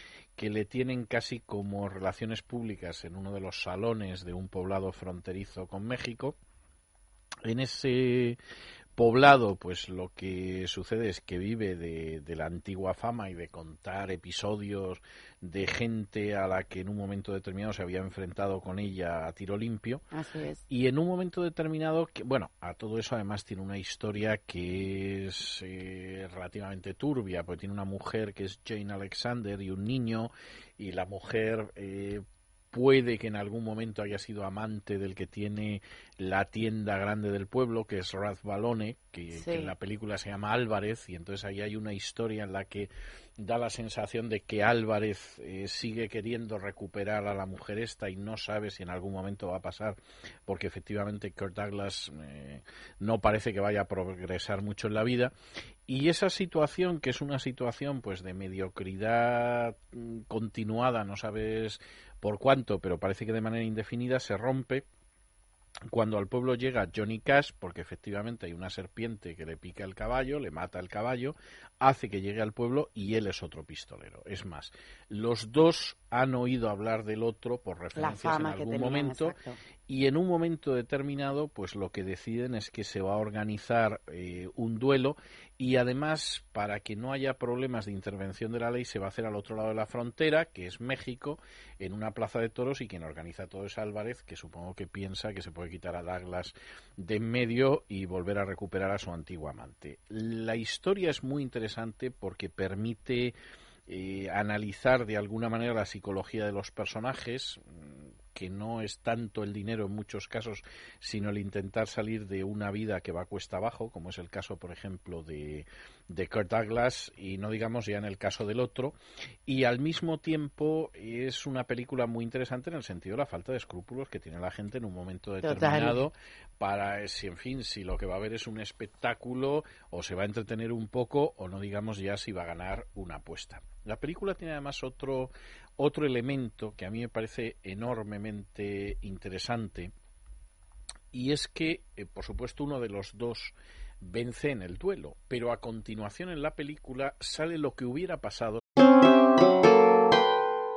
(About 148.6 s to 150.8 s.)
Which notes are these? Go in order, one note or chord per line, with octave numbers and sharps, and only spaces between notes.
C4 C#4
G4 E5
F#3 B5
A#3 A4
B4 G5 C6